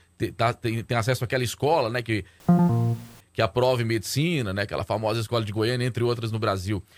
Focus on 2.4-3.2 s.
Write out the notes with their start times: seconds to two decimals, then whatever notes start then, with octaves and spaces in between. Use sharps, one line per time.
2.49 F3
2.59 F3
2.69 A#2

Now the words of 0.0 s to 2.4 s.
tem, tá, tem, tem acesso àquela escola, né, que